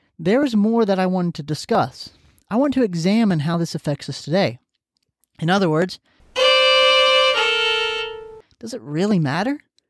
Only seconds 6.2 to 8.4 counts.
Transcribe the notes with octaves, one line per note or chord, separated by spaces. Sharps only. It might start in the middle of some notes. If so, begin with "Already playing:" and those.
C5 D5
A4 A#4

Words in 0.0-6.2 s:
there is more that I wanted to discuss. I want to examine how this affects us today. In other words,